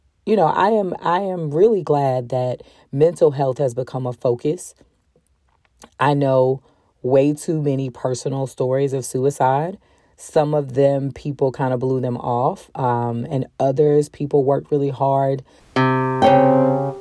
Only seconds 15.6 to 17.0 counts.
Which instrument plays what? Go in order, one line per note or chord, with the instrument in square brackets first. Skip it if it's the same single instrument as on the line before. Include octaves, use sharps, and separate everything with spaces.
[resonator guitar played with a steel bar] C3
[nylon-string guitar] C#3 C#5 G5 [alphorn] C4